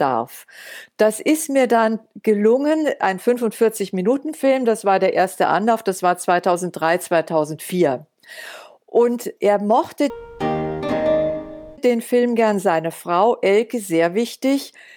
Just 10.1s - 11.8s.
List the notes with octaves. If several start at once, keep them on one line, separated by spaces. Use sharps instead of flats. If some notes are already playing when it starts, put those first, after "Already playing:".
Already playing: A#4
D#2 D#3 A#3 G4
D4
D#2 D#3 G#3 C4
D4